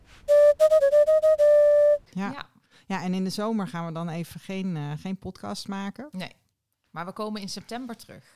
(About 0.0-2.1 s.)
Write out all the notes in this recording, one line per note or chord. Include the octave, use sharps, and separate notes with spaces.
D5
D#5
D#5
C#5
D5
D#5
D#5
D5